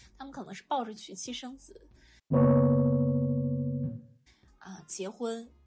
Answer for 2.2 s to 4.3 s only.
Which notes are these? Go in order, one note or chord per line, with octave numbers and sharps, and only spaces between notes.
F#2 C#3 A#3 B3 B4 C#5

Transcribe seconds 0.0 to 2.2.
他们可能是抱着娶妻生子